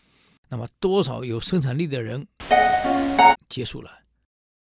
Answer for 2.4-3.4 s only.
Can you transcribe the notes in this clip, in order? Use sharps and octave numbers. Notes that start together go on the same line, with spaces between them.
D#5 F#5
C#4 F4
F#5 A#5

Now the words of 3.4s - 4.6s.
结束了，